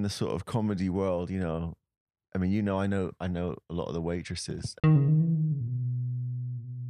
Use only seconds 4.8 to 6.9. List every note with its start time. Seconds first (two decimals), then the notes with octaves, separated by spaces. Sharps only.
4.84 D#3
4.96 C#3
5.08 D#3
5.20 E3
5.35 D#3
5.52 C#3
5.61 A#2
5.68 B2
6.57 A#2
6.64 B2